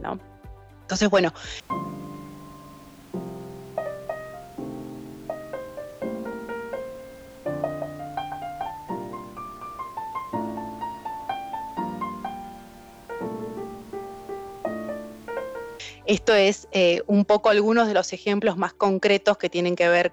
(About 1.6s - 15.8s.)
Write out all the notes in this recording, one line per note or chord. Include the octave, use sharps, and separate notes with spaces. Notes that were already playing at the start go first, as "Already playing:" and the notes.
A1 G2 D3 F3 C6
C2 C3 F3
D#5
D5
D#5
F5
D2 C3 D#3 A3 C4
D#5
C5
D5
A1 A2 G3 A#3 C5
A#4
A#4
C5
F2 D3 F3 D5
D#5
D#5
F5
G5
G5
F5
G5
A5
C2 A#2 G3 D4 F4 A#5
C6
D6
D6
C6
A5
C6
A1 A2 A3 D4 F4 A#5
A5
A#5
A5
G5
A5
G2 F3 A#3 F4 A#5
C6
G5
A#4
C2 A#2 A3 D4 F4 A4
A4
G4
G4
G4
A2 A3 D4 F4 D#5
D5
A#4
C5
A#4